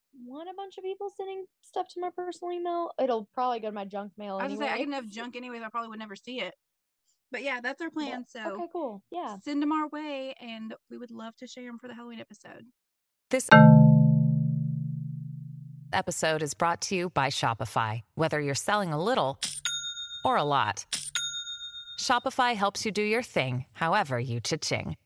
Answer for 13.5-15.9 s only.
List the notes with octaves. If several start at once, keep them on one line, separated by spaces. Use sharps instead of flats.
C3 D#3 A3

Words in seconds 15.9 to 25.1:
episode is brought to you by Shopify. Whether you're selling a little or a lot, Shopify helps you do your thing, however you cha-ching.